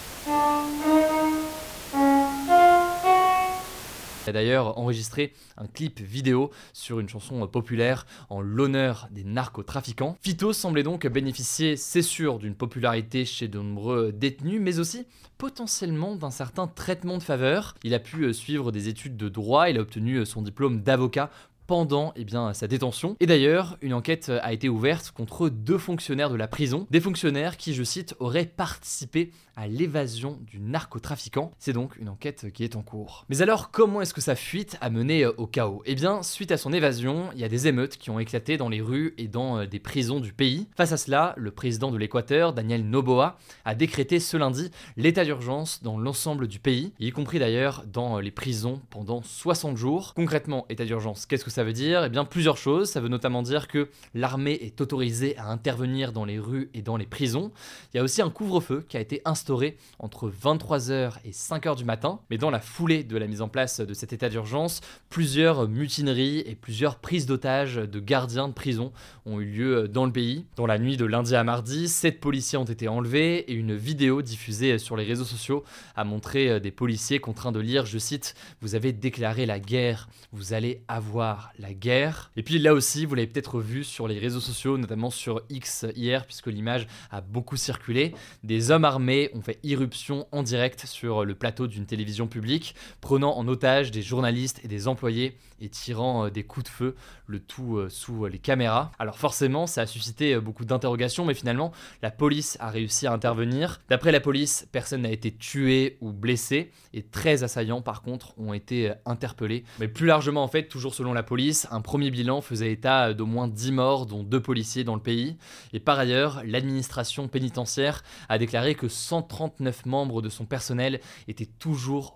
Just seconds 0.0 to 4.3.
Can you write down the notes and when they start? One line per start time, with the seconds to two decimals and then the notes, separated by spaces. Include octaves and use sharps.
0.27 D4
0.82 D#4
1.93 C#4
2.48 F4
3.04 F#4